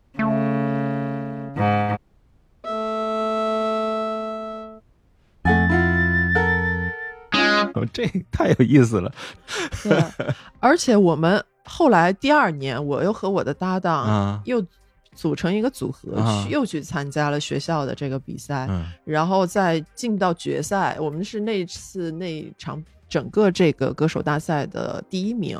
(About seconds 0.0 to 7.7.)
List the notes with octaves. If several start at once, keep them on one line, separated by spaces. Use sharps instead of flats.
C#3 A3
G#2
A3 E5
F2 A3 F#5 G#5 A6
E4 F4 F#5
A4 A#4 F#5
G#3 C#4 F4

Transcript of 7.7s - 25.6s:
哦这太有意思了，对，而且我们后来第二年，我又和我的搭档啊又组成一个组合，啊去又去参加了学校的这个比赛，嗯然后再进到决赛。我们是那次那场整个这个歌手大赛的第一名。